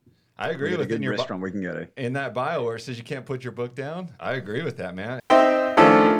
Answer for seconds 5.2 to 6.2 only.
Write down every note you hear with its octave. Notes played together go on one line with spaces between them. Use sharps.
C4 D#4 C5 E5 G5
D#3 F3 A3 C#4 D4 A4